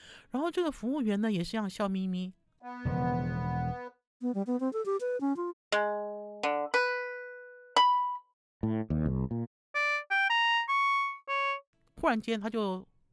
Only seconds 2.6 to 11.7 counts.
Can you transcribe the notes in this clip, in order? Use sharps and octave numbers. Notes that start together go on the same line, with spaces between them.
B3
E1 C#3 F3
B3
G3
B3
C4
A4
G4
B4
C#4
F4
G#3
D3
B4
B5
A2
D#2
C2
A#2
D5
G5
A#5
C#6
C#5